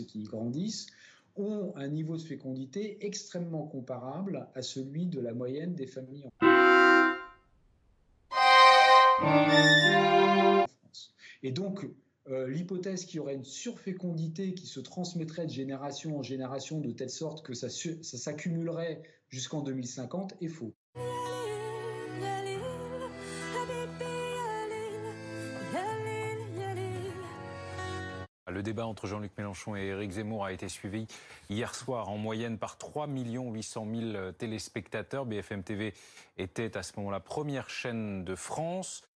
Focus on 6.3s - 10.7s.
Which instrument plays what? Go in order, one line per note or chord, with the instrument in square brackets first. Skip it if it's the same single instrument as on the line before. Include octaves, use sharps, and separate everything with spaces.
[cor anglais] C4 [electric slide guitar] E4 F#4 [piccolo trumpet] F5
[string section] C5 D#5 F#5 G5 C6
D#3 D4
A6 A#6
G3 F4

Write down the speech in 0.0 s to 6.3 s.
et qui y grandissent, ont un niveau de fécondité extrêmement comparable à celui de la moyenne des familles en